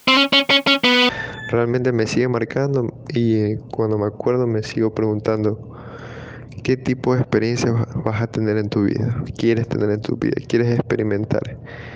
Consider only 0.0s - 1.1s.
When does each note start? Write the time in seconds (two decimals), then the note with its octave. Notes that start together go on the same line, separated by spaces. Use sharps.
0.08 C4
0.16 C#4
0.33 C#4
0.50 C#4
0.67 C#4
0.84 B3